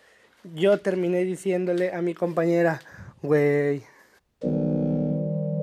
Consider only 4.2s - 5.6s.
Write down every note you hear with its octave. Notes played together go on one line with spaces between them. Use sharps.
B1 D#3 F3 G3